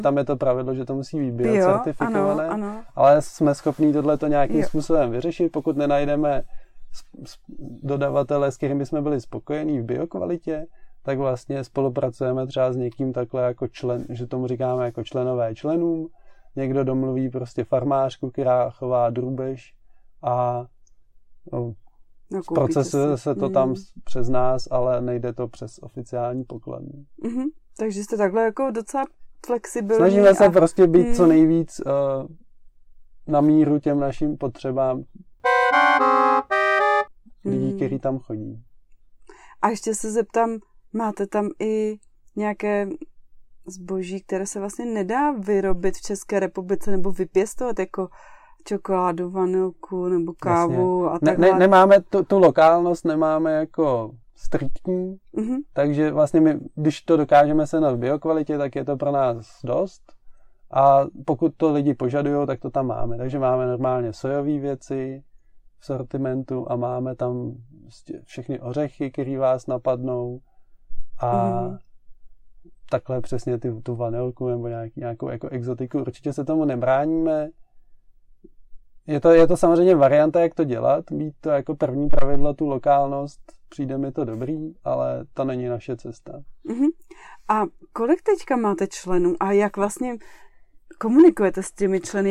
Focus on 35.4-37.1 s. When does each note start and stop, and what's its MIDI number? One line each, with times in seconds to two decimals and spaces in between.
35.45 35.70 71
35.45 35.70 72
35.45 35.70 78
35.72 35.97 61
35.72 35.97 62
35.72 35.97 78
35.72 35.97 79
35.72 35.97 84
35.99 36.39 60
35.99 36.39 61
35.99 36.39 68
36.51 36.78 67
36.51 36.78 75
36.51 36.78 79
36.79 37.00 68
36.79 37.00 74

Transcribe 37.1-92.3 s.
lidí, mm. kteří tam chodí. A ještě se zeptám, máte tam i nějaké zboží, které se vlastně nedá vyrobit v České republice nebo vypěstovat jako čokoládu, vanilku nebo kávu Jasně. a tak ne, ne, Nemáme tu, tu lokálnost, nemáme jako striktní, mm-hmm. takže vlastně my, když to dokážeme se na biokvalitě, tak je to pro nás dost a pokud to lidi požadují, tak to tam máme. Takže máme normálně sojové věci v sortimentu a máme tam prostě všechny ořechy, které vás napadnou a mm. takhle přesně ty, tu vanilku nebo nějaký, nějakou jako exotiku. Určitě se tomu nebráníme, je to, je to samozřejmě varianta, jak to dělat, mít to jako první pravidlo, tu lokálnost, přijde mi to dobrý, ale to není naše cesta. Uh-huh. A kolik teďka máte členů a jak vlastně komunikujete s těmi členy,